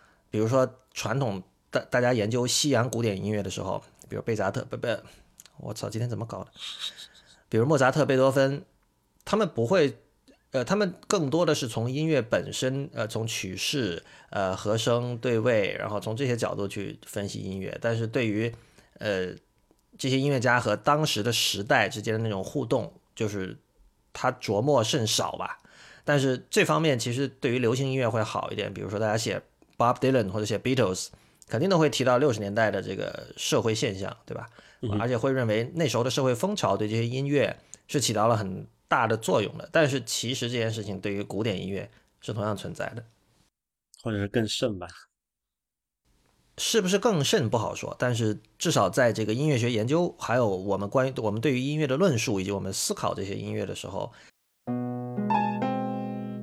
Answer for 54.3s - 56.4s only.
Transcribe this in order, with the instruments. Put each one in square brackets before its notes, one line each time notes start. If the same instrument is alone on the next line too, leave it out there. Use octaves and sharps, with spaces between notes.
[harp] B2
G#3
[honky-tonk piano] G#5 A5
C4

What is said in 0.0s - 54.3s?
比如说传统大大家研究西洋古典音乐的时候，比如贝扎特，不不，我操，今天怎么搞的？比如莫扎特、贝多芬，他们不会，呃，他们更多的是从音乐本身，呃，从曲式、呃，和声对位，然后从这些角度去分析音乐。但是对于，呃。这些音乐家和当时的时代之间的那种互动，就是他琢磨甚少吧。但是这方面其实对于流行音乐会好一点。比如说，大家写 Bob Dylan 或者写 Beatles，肯定都会提到六十年代的这个社会现象，对吧？而且会认为那时候的社会风潮对这些音乐是起到了很大的作用的。但是其实这件事情对于古典音乐是同样存在的，或者是更甚吧。是不是更甚不好说，但是至少在这个音乐学研究，还有我们关于我们对于音乐的论述，以及我们思考这些音乐的时候，